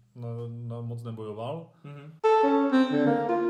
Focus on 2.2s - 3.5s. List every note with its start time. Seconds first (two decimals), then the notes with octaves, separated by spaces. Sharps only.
2.24 A4
2.43 C#4
2.72 C4
2.92 D3
3.06 A#3
3.29 F4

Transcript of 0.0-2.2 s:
na, na moc nebojoval. Mhm.